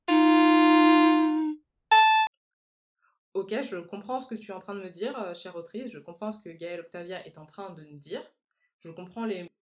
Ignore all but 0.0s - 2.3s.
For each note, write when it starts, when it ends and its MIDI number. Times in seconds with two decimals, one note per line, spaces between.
0.09 1.49 63
0.09 1.47 65
1.91 2.24 81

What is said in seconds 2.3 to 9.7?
ok, je comprends ce que tu es en train de me dire, euh, chère autrice, je comprends ce que Gaëlle Octavia est en train de me dire, je comprends les,